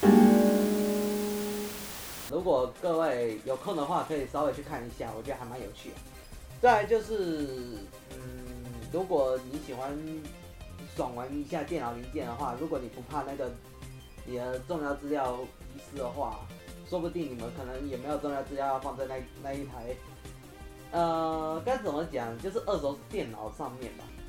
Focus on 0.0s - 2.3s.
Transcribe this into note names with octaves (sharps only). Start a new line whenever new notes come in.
G3 G#3 A#3 D4 D#4 F#4